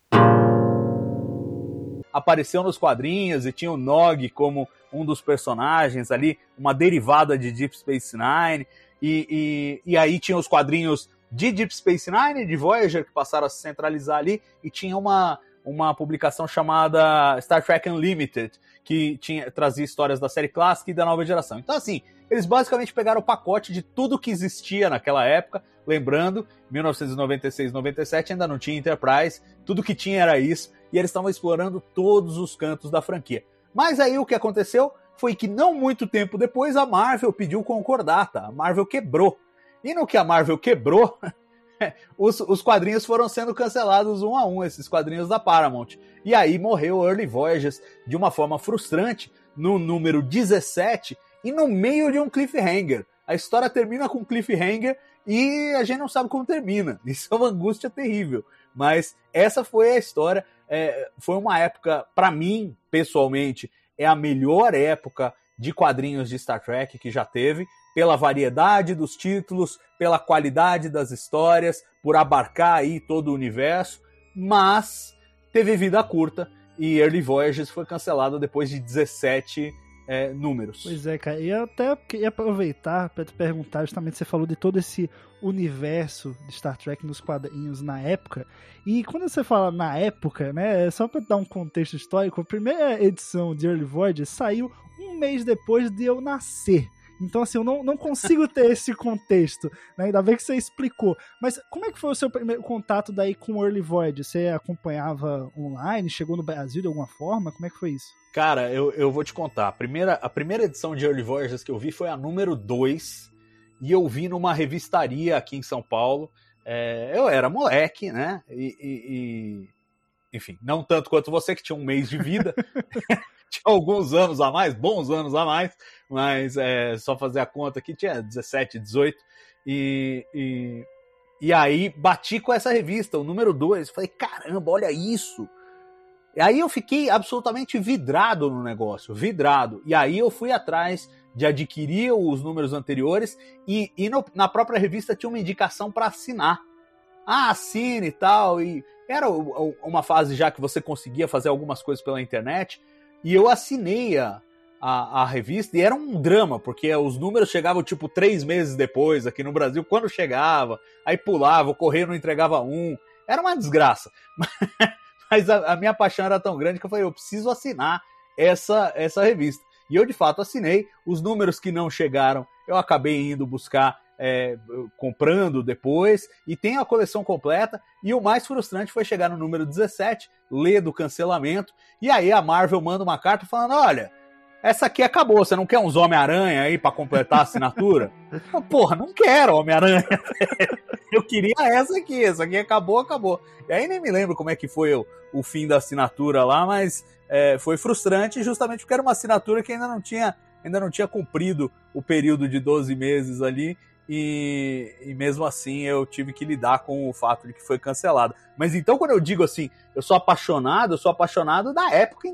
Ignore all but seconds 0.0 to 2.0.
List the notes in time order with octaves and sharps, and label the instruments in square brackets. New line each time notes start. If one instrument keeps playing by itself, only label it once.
[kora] G2 A#2 C#3 F3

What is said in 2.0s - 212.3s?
apareceu nos quadrinhos e tinha o Nog como um dos personagens ali, uma derivada de Deep Space Nine. E, e, e aí tinha os quadrinhos de Deep Space Nine, de Voyager, que passaram a se centralizar ali, e tinha uma, uma publicação chamada Star Trek Unlimited, que tinha, trazia histórias da série clássica e da nova geração. Então, assim, eles basicamente pegaram o pacote de tudo que existia naquela época. Lembrando, 1996, 97 ainda não tinha Enterprise, tudo que tinha era isso, e eles estavam explorando todos os cantos da franquia. Mas aí o que aconteceu foi que não muito tempo depois a Marvel pediu concordata. A Marvel quebrou. E no que a Marvel quebrou, os, os, quadrinhos foram sendo cancelados um a um, esses quadrinhos da Paramount. E aí morreu Early Voyages de uma forma frustrante, no número 17 e no meio de um cliffhanger. A história termina com um cliffhanger e a gente não sabe como termina. Isso é uma angústia terrível. Mas essa foi a história. É, foi uma época, para mim, pessoalmente, é a melhor época de quadrinhos de Star Trek que já teve, pela variedade dos títulos, pela qualidade das histórias, por abarcar aí todo o universo, mas teve vida curta e Early Voyages foi cancelado depois de 17 é, números. Pois é, cara. E eu até queria aproveitar para te perguntar, justamente você falou de todo esse universo de Star Trek nos quadrinhos na época. E quando você fala na época, né, é só para dar um contexto histórico, a primeira edição de Early Voyages saiu um mês depois de eu nascer. Então, assim, eu não, não consigo ter esse contexto, né? Ainda bem que você explicou. Mas como é que foi o seu primeiro contato daí com o Early Void? Você acompanhava online? Chegou no Brasil de alguma forma? Como é que foi isso? Cara, eu, eu vou te contar. A primeira, a primeira edição de Early Voyages que eu vi foi a número 2. E eu vi numa revistaria aqui em São Paulo. É, eu era moleque, né? E, e, e, enfim, não tanto quanto você, que tinha um mês de vida. tinha alguns anos a mais, bons anos a mais, mas é, só fazer a conta aqui, tinha 17, 18. E, e, e aí bati com essa revista, o número 2. Falei, caramba, olha isso! E aí eu fiquei absolutamente vidrado no negócio, vidrado. E aí eu fui atrás de adquirir os números anteriores e, e no, na própria revista tinha uma indicação para assinar. Ah, assine e tal. E era uma fase já que você conseguia fazer algumas coisas pela internet. E eu assinei a, a, a, revista e era um drama, porque os números chegavam tipo três meses depois aqui no Brasil, quando chegava, aí pulava, o correio não entregava um. Era uma desgraça. Mas a, a minha paixão era tão grande que eu falei, eu preciso assinar essa, essa revista. E eu de fato assinei. Os números que não chegaram, eu acabei indo buscar é, comprando depois, e tem a coleção completa. E o mais frustrante foi chegar no número 17, ler do cancelamento, e aí a Marvel manda uma carta falando: olha. Essa aqui acabou, você não quer uns Homem-Aranha aí para completar a assinatura? Porra, não quero Homem-Aranha. Eu queria essa aqui, essa aqui acabou, acabou. E aí nem me lembro como é que foi o, o fim da assinatura lá, mas é, foi frustrante justamente porque era uma assinatura que ainda não tinha ainda não tinha cumprido o período de 12 meses ali e, e, mesmo assim eu tive que lidar com o fato de que foi cancelada. Mas então, quando eu digo assim, eu sou apaixonado, eu sou apaixonado da época em